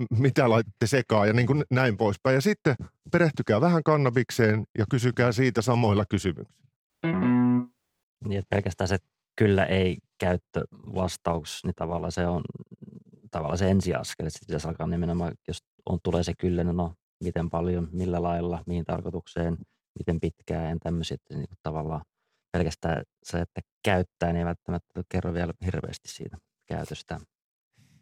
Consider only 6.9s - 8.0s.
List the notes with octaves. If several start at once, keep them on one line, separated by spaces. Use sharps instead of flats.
E3
F#2
B2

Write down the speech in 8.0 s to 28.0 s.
Niin, että pelkästään se kyllä ei käyttö vastaus, niin tavallaan se on tavallaan se ensiaskel. Sitten pitäisi alkaa nimenomaan, jos on, tulee se kyllä, niin no miten paljon, millä lailla, mihin tarkoitukseen, miten pitkään tämmöisiä. Että niin tavallaan pelkästään se, että käyttää, niin ei välttämättä kerro vielä hirveästi siitä käytöstä.